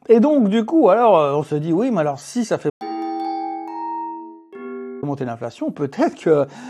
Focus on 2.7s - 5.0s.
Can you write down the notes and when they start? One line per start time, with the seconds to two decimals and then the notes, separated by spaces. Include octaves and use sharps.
2.81 A#3 E4 G#4 G5
3.02 G5
3.20 G5
3.25 G#5
3.68 A#5
4.53 B3 G4